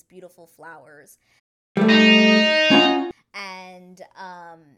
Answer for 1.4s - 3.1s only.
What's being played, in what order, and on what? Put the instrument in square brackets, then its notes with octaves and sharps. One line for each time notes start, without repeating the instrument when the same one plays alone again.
[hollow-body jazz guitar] G3 A3
[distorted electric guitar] D#4
[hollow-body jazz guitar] C#4 F4 F#5